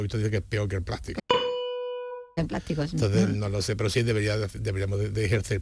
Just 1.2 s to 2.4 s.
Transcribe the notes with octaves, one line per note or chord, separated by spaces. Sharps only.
B4